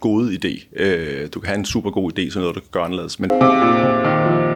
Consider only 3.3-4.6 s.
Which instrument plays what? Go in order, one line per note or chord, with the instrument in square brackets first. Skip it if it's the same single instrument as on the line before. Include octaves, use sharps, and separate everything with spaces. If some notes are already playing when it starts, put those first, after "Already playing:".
Already playing: [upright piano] C4 [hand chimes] D#4 G#4 F5
[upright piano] C3
A#2
C3
D#3
F3